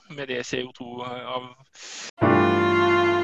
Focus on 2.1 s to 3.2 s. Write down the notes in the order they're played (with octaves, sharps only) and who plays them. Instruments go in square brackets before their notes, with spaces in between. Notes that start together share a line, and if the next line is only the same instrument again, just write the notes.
[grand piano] G2 E3 A3 D4 G4 [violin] F4